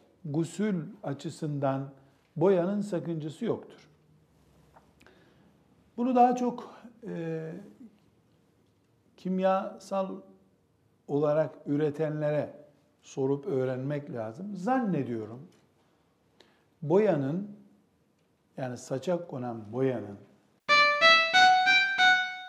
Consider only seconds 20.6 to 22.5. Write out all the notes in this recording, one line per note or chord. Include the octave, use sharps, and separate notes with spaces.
D5
E5
F#5
G5
F#5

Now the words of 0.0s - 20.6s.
gusül açısından boyanın sakıncası yoktur. Bunu daha çok e, kimyasal olarak üretenlere sorup öğrenmek lazım. Zannediyorum boyanın yani saça konan boyanın